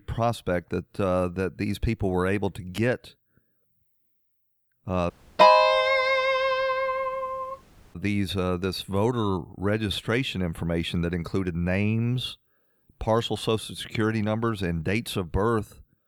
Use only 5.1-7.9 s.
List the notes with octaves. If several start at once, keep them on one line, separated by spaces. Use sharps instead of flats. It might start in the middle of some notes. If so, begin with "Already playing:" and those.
C5 D#5 G#5 B5